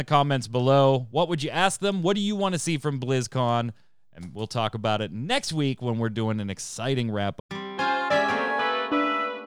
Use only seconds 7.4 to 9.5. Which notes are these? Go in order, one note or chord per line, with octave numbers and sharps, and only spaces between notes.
G3 C4
C#4 F4 C5 G#5
G#3 C#4 G4 D5 E5 G#5 B6
F#3 A3 A#3 C4 C#5
A3 G4 B4
D4 B4 E5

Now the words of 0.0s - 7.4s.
the comments below. What would you ask them? What do you want to see from BlizzCon? And we'll talk about it next week when we're doing an exciting wrap